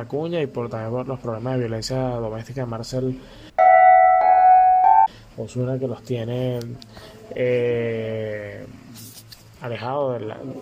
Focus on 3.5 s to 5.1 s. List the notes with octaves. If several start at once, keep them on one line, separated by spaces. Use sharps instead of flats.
E5 F#5
F#5 G#5
G5 A5